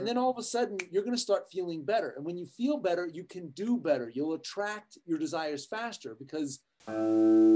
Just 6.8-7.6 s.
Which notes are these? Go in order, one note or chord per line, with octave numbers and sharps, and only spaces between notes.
A2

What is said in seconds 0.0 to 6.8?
And then all of a sudden, you're going to start feeling better. And when you feel better, you can do better. You'll attract your desires faster because